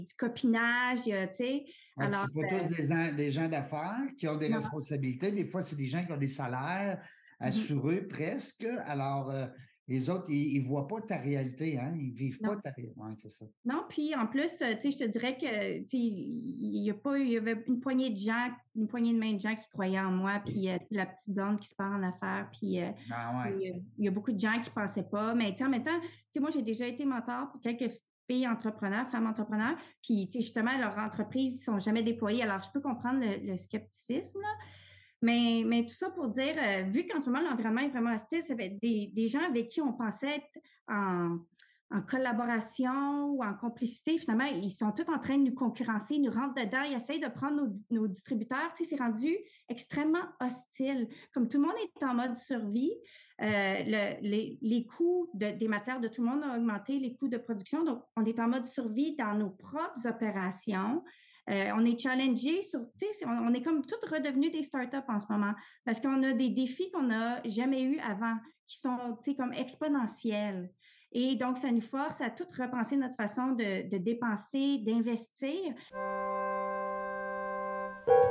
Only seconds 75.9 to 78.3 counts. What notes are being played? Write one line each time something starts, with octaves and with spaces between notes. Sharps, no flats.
G3 C5
A#4 B4 C#5 G5